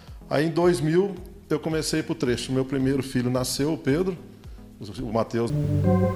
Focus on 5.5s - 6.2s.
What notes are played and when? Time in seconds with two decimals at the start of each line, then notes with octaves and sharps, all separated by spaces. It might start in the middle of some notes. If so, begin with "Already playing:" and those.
Already playing: D3
5.64 G2
5.84 F#3 C5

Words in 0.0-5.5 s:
Aí em 2000 eu comecei para o trecho. Meu primeiro filho nasceu, o Pedro. O Matheus